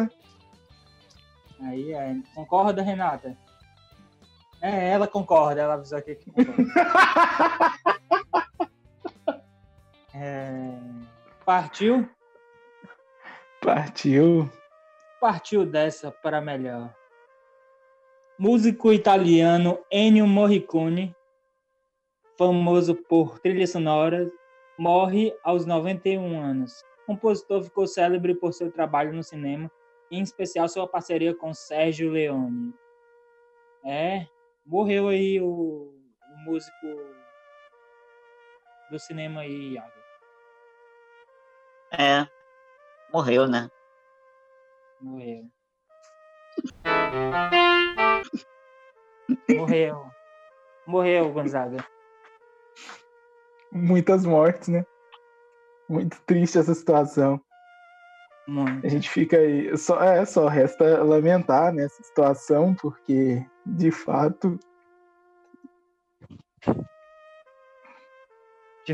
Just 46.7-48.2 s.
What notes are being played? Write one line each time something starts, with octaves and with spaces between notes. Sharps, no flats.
C#3 E3 G#3 D#4 E4 A4
C3
F3
F4
A3 G4